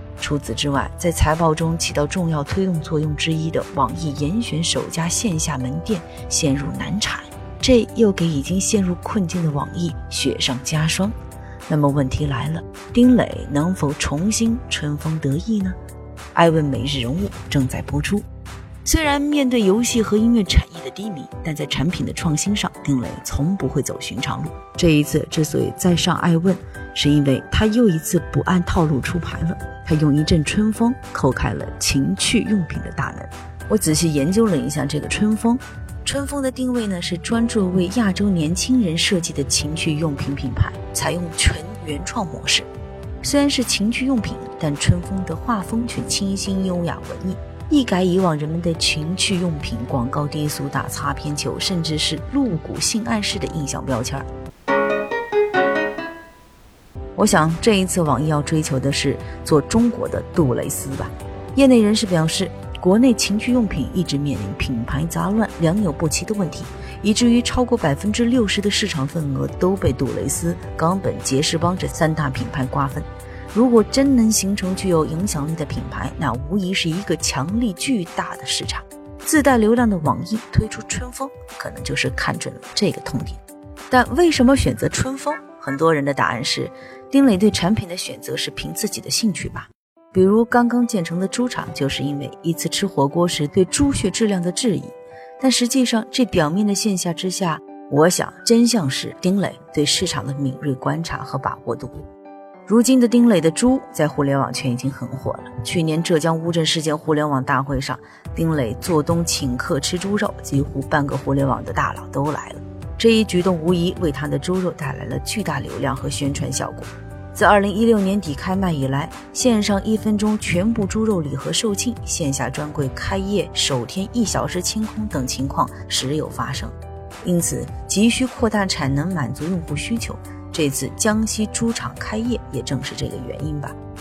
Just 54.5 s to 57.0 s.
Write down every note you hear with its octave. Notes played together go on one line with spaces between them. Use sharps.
E3 G#3 C#4 A#4
D#5
A#4
G#4
E3 G#3 C#4 F#4
D#4
E4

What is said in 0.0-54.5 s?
除此之外，在财报中起到重要推动作用之一的网易严选首家线下门店陷入难产，这又给已经陷入困境的网易雪上加霜。那么问题来了，丁磊能否重新春风得意呢？艾问每日人物正在播出。虽然面对游戏和音乐产业的低迷，但在产品的创新上，丁磊从不会走寻常路。这一次之所以再上艾问，是因为他又一次不按套路出牌了。他用一阵春风叩开了情趣用品的大门。我仔细研究了一下这个春风，春风的定位呢是专注为亚洲年轻人设计的情趣用品品牌，采用纯原创模式。虽然是情趣用品，但春风的画风却清新优雅文艺。一改以往人们对情趣用品广告低俗、打擦边球，甚至是露骨性暗示的印象标签儿。